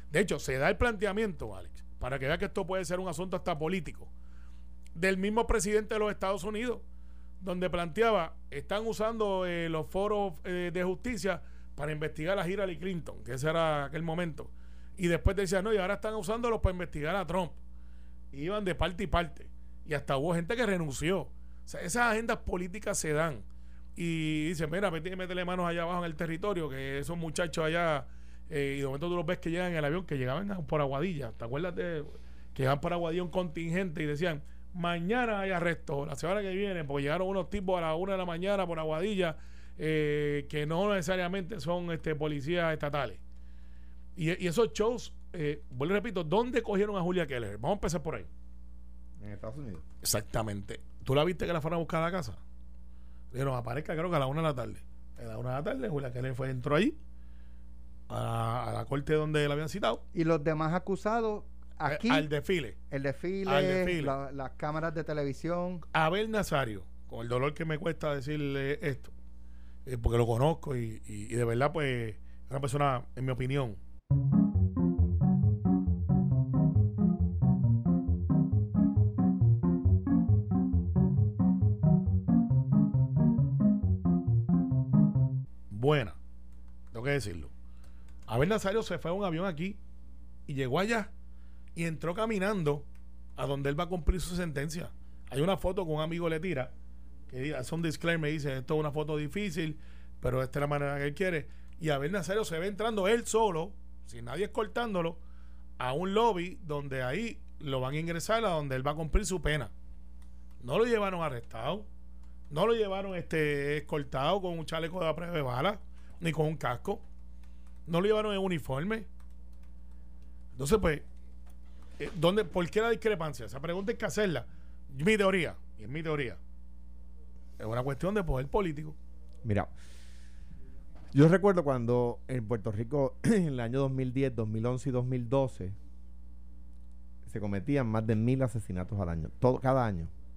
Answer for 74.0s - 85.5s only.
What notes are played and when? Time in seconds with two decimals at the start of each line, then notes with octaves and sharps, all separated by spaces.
74.11 C#3
74.32 F3 G#3 C#4
74.55 F#2
74.77 F3 C4
74.99 F2
75.21 C#3 F#3
75.43 G#2
75.65 F#3 A#3 C#4
75.87 F2
76.09 C#3 F#3
76.31 C3
76.54 D#3 F#3 C4
76.75 G#2
76.98 F3 G#3
77.20 F2
77.42 C3 F#3
77.64 A#2
77.86 F3 C4
78.08 F2
78.30 D#3 F#3 C4
78.52 G#2
78.74 F3 G#3 C#4
78.96 G#2
79.18 F#3 C4
79.41 A#2
79.63 F3 C4
79.85 F#2
80.07 F3 A#3 C#4
80.29 G#2
80.51 F#3 C4
80.73 F2
80.96 C#3 F#3
81.17 G#2
81.39 F#3 C4
81.62 G#2
81.83 D#3 F#3
82.06 F#2
82.28 F3 A#3 C#4
82.50 C3
82.72 D#3 G#3 C#4
82.94 C3
83.16 D#3 F#3 A#3
83.38 C#3
83.60 G#3 C4
83.83 F#2
84.05 F3 C4
84.27 A#2
84.49 F3 C4
84.71 C3
84.93 D#3 G#3 C#4
85.15 C3